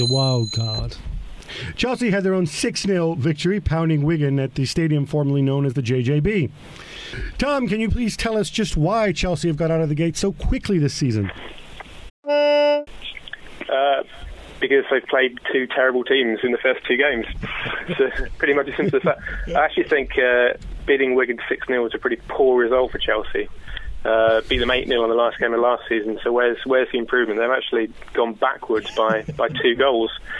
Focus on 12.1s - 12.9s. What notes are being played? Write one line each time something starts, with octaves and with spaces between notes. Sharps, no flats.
D4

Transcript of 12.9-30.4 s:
Uh, because they've played two terrible teams in the first two games. so pretty much as simple as that. I actually think uh, beating Wigan 6 0 was a pretty poor result for Chelsea uh, beat them 8 0 on the last game of last season. So where's where's the improvement? They've actually gone backwards by, by two goals.